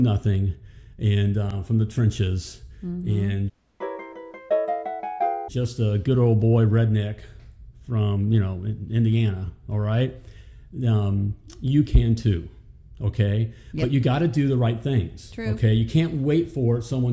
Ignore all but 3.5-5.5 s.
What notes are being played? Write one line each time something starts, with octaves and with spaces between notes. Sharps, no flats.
E4 G4 A#4 B4 C#5
C5
B4
C5
E4 A4 C#5 D#5
D#5 F5
E5 F#5
F#5 G#5
F4 G#4 B4 F5 G5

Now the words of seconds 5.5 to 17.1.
just a good old boy redneck from, you know, Indiana, all right? Um, you can too. Okay, Yep. but you got to do the right things. True. Okay, you can't wait for someone